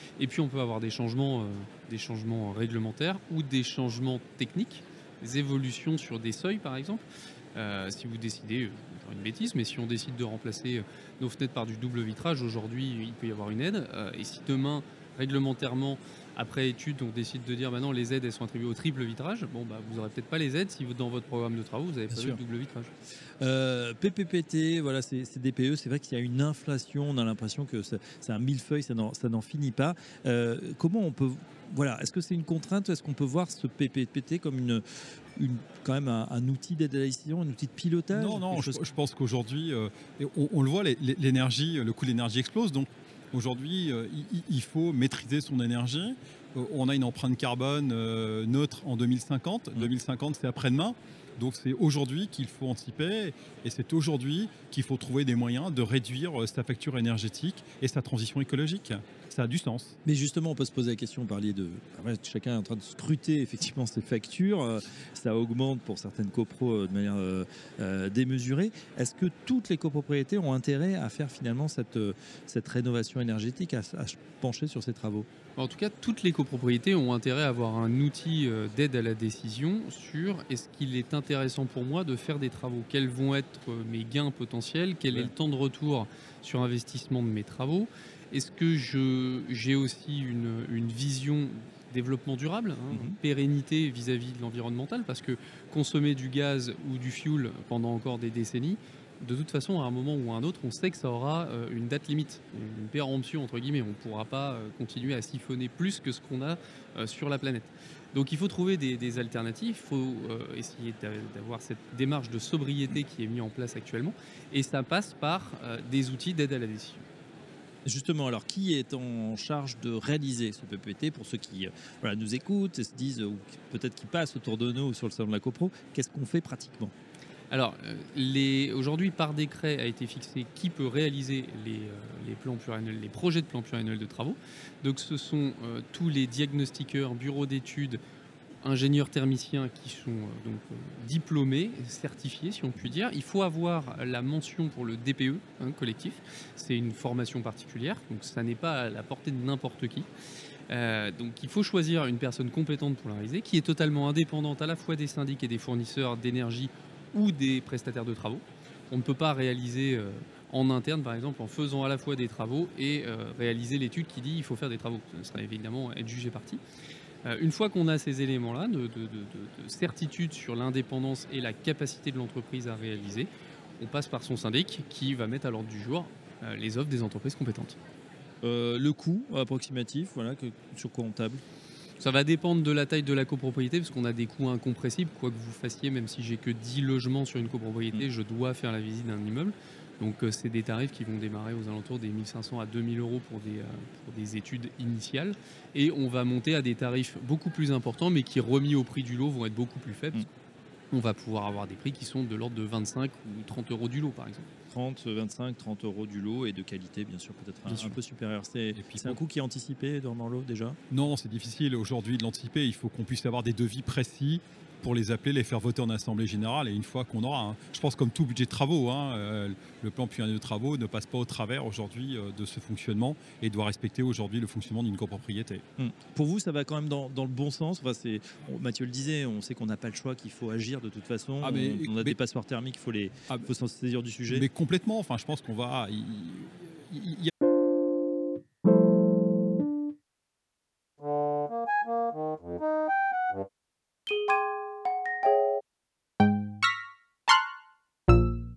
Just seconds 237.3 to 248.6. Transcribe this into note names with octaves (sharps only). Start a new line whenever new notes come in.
D4 F4 C5
F3 G3 A3 E4 A4 C5
D4
D3
A#3
G#5
A#3
D#3
F2
D#4
G5
F#5
G2
G#4 D#7 G7
G5 C6 D6 G#6 D#7
F#5
A#6
G#4 C#5 E5 G5
G#2 G5
C#6 E6 F6 A#6 B6
A5 A#5 C6 C#6 F6 F#6
A#1 A#2 F3 E6